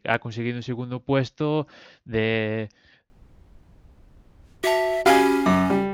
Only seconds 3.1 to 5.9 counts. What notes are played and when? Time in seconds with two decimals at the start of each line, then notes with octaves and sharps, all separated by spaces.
4.64 F#4 E5 A5
5.06 C#4 F#4 G4 F5 G#5 B5
5.46 F#2 D6
5.70 G3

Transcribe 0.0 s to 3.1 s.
ha conseguido un segundo puesto de,